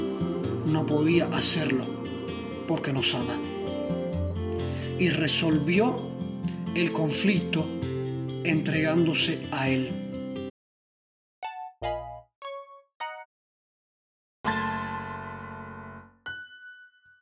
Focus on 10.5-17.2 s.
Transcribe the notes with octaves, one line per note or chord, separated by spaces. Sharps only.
F#5 A5
A#1 A#2 D#5 F5 G#5 B5
C#5 C#6
D#5 F#5 A#5 F#6 C#7
F#1 A3 A5 C6 G#6 A6
F#6